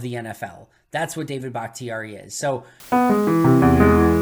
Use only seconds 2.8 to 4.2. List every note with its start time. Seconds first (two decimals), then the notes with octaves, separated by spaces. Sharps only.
2.92 B3
3.09 G#3
3.27 E3
3.44 C3
3.62 E2
3.80 G#3
3.98 E3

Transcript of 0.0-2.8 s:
the NFL. That's what David Bakhtiari is. So